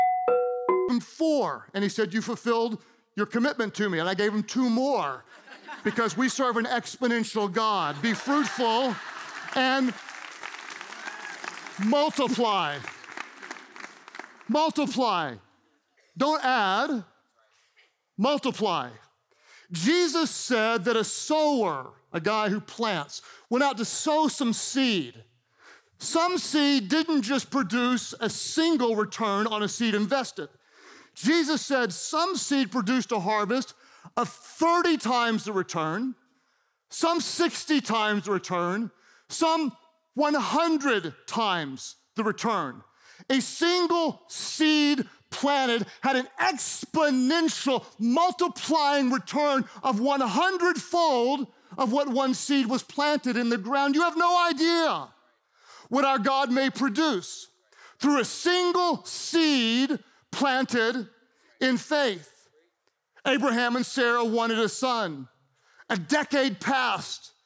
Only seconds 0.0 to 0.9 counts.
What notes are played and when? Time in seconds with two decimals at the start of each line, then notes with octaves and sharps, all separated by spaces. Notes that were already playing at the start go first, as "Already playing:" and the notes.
Already playing: F#5
0.28 B4
0.69 F#4